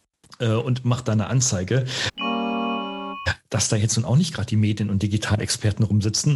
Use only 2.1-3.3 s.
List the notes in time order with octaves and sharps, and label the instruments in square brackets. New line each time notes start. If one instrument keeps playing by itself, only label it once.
[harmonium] G3 C#4 [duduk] A#3 [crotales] C#6 D#7 F#7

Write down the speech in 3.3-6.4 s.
dass da jetzt nun auch nicht gerade die Medien- und Digitalexperten rumsitzen.